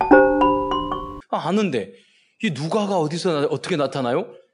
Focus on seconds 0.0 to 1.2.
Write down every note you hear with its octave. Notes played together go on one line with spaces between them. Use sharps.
A5
D4 G4 C5 A#5
B5
C6
C#6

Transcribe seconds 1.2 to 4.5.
아, 아는데 이 누가가 어디서 어떻게 나타나요?